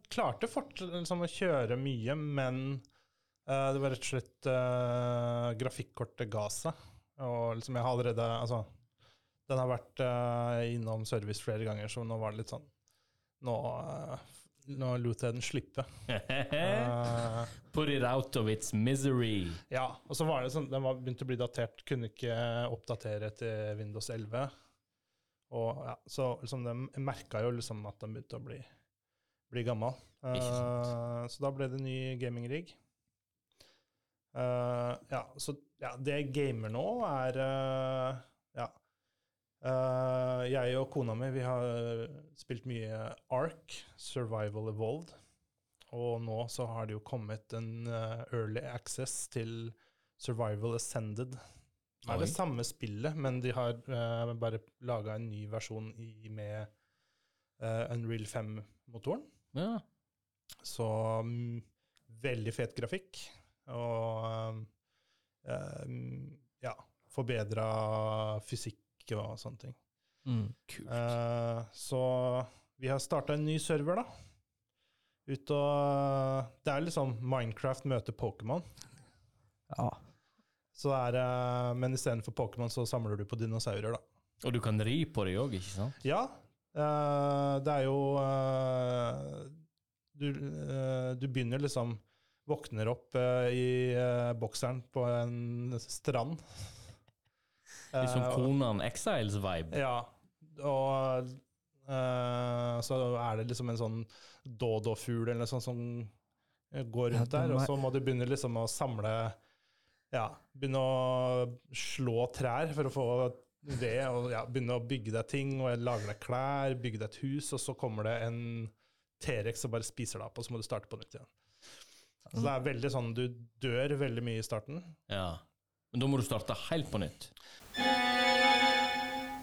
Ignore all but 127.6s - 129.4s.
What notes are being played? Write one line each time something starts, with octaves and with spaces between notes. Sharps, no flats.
B3 C4 F#5 G#5 A6